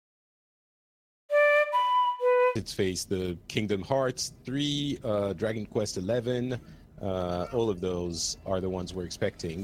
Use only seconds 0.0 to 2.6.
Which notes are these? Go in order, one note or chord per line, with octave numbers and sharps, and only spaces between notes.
D5
B5
B4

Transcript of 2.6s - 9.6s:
its face, the Kingdom Hearts three, uh, Dragon Quest eleven. Uh, all of those are the ones we're expecting,